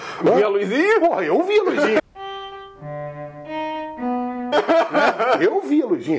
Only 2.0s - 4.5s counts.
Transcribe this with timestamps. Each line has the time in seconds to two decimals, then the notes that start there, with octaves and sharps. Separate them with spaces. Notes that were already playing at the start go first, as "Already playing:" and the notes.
2.18 G4
2.78 D3
3.47 D#4
3.97 B3